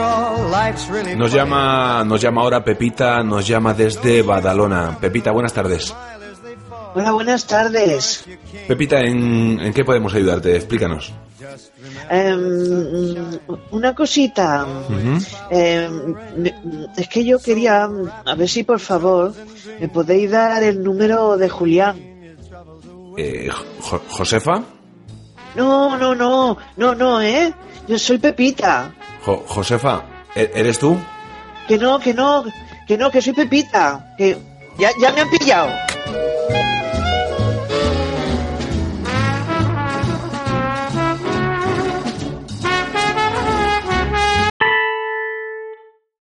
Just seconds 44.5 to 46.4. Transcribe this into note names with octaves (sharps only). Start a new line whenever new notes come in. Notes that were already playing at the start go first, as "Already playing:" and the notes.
A4 B5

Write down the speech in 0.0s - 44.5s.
all. Life's really Nos llama, nos llama ahora Pepita, nos llama desde Badalona. Pepita, buenas tardes. Hola, buenas tardes. Pepita, ¿en, en qué podemos ayudarte? Explícanos. Em, una cosita. Em, es que yo quería, a ver si por favor me podéis dar el número de Julián. Eh, Jo- Josefa, No, no, no, no, no, ¿eh? Yo soy Pepita. Jo- Josefa, ¿e- ¿eres tú? Que no, que no, que no, que soy Pepita. Que ya, ya me han pillado.